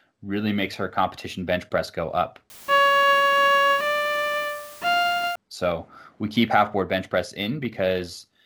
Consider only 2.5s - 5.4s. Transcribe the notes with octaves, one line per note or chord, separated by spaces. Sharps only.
C#5
D5
F5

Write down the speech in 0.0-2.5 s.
really makes her competition bench press go up.